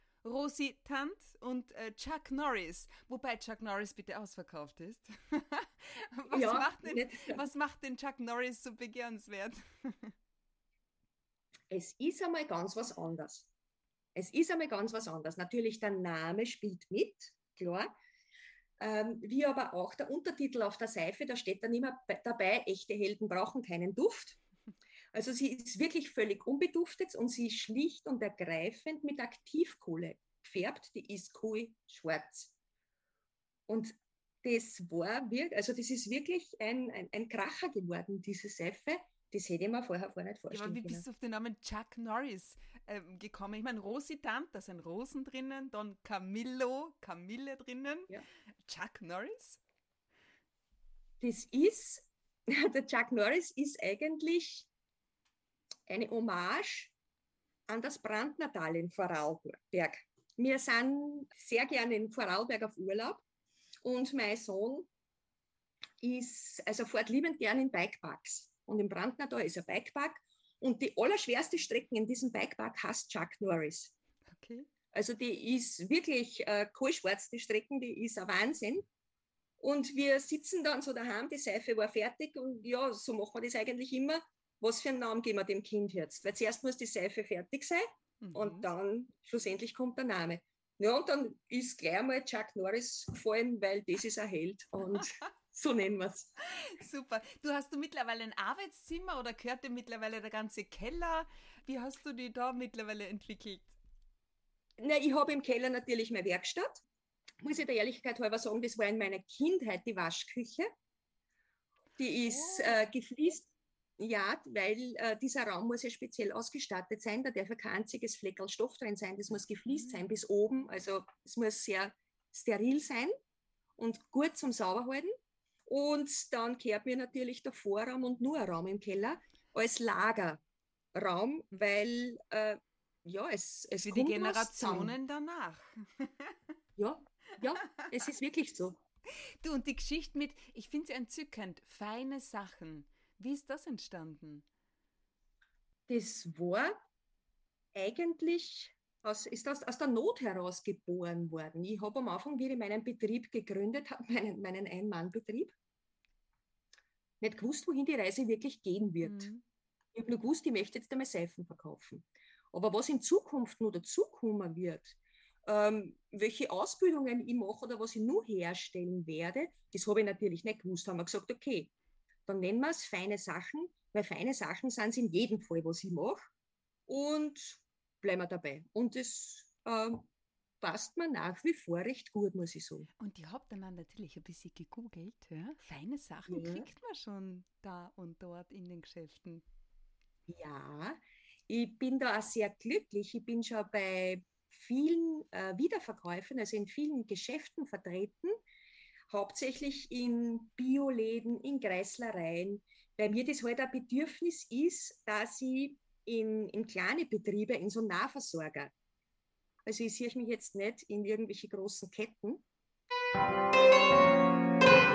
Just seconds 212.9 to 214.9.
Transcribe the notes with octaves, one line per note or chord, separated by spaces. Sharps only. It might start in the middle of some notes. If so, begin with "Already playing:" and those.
Already playing: B4
G3 C4 F4
C5
C#5
F3 A#3 C#4 F#4
C5
D3 G3 C4 B4